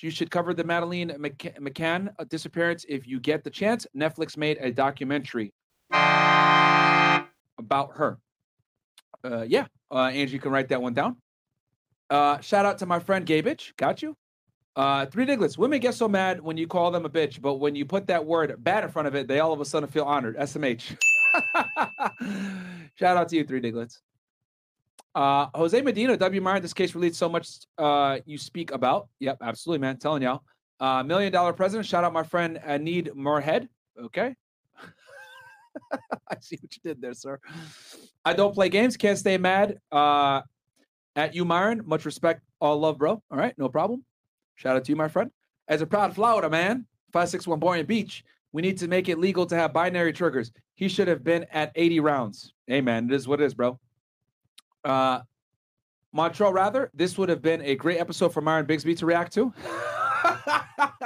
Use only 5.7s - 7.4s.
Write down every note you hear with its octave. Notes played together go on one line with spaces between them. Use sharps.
D3 F3 C5 D#5 G5 C6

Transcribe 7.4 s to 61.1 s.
about her. Uh, yeah, uh, Angie, you can write that one down. Uh, shout out to my friend Gay. Got you. Uh, three Diglets. Women get so mad when you call them a bitch, but when you put that word bad in front of it, they all of a sudden feel honored. SMH. Shout out to you, Three Diglets. Uh, Jose Medina, W. Meyer, this case relates so much uh, you speak about. Yep, absolutely, man. Telling y'all. Uh, Million Dollar President. Shout out my friend Anid Moorhead. Okay. I see what you did there, sir. I don't play games. Can't stay mad. Uh, at you, Myron. Much respect. All love, bro. All right, no problem. Shout out to you, my friend. As a proud Florida man, 561 Boynton Beach, we need to make it legal to have binary triggers. He should have been at 80 rounds. Hey, man, it is what it is, bro. Uh, Montreal, rather, this would have been a great episode for Myron Bigsby to react to.